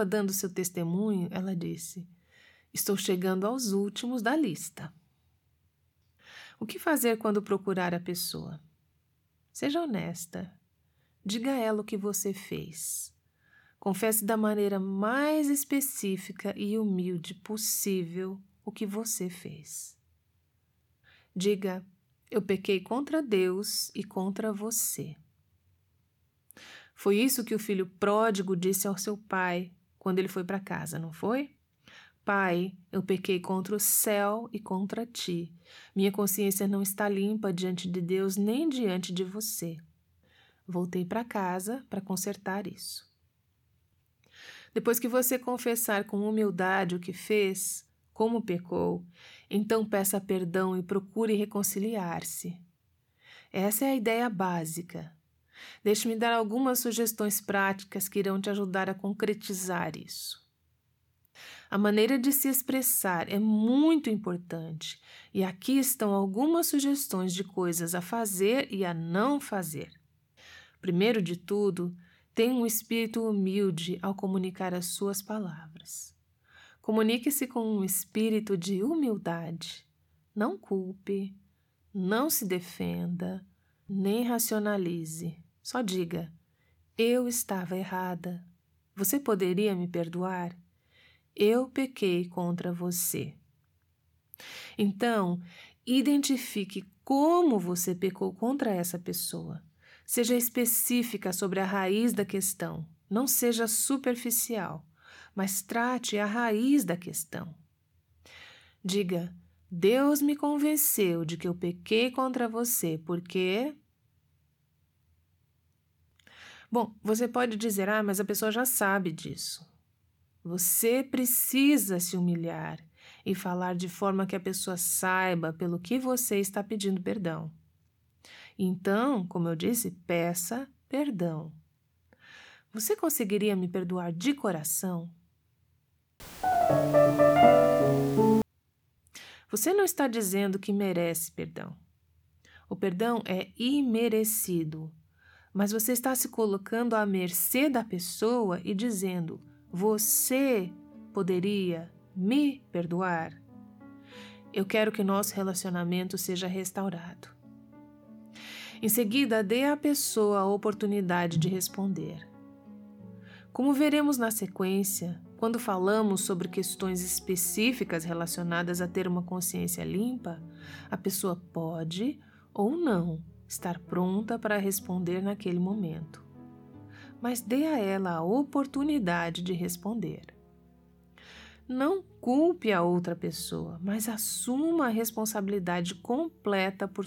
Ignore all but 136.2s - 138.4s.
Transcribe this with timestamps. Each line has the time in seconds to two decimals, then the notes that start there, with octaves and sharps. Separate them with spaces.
136.43 F#5
136.52 F5
136.61 E5
136.69 D3 C#5 D#5
136.94 D5 E5
137.06 D3
137.19 D5 E5
137.36 F5
137.43 B3 D5 E5
137.80 C#3
138.17 A3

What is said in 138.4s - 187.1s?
Você não está dizendo que merece perdão. O perdão é imerecido mas você está se colocando à mercê da pessoa e dizendo: Você poderia me perdoar? Eu quero que nosso relacionamento seja restaurado. Em seguida, dê à pessoa a oportunidade de responder. Como veremos na sequência, quando falamos sobre questões específicas relacionadas a ter uma consciência limpa, a pessoa pode ou não estar pronta para responder naquele momento. Mas dê a ela a oportunidade de responder. Não culpe a outra pessoa, mas assuma a responsabilidade completa por